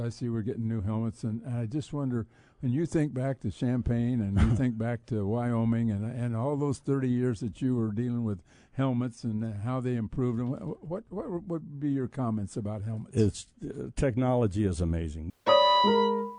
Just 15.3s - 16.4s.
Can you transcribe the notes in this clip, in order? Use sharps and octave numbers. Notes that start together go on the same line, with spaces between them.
C#5 D5 B5 D#6
G#3 A#4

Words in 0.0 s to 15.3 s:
I see we're getting new helmets, and, I just wonder when you think back to Champaign and you think back to Wyoming and and all those thirty years that you were dealing with helmets and how they improved. And what what what would be your comments about helmets? It's uh, technology is amazing.